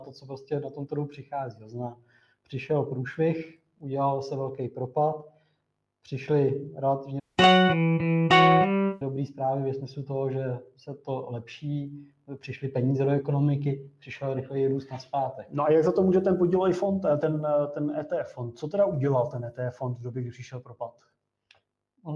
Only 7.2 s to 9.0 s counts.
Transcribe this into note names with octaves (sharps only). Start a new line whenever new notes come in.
F#3 F#4 C#5 F#5
E3
E3
E3 F#4 C#5 F#5
G3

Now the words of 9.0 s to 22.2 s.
dobré zprávy ve smyslu toho, že se to lepší, přišly peníze do ekonomiky, přišel rychlejší růst na zpátek. No a jak za to může ten podílový fond, eh, ten, eh, ten ETF fond? Co teda udělal ten ETF fond v době, kdy přišel propad? On